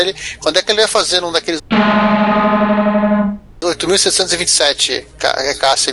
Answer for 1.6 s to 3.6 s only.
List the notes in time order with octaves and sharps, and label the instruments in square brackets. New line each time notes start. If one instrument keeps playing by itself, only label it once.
[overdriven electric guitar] G#3 A3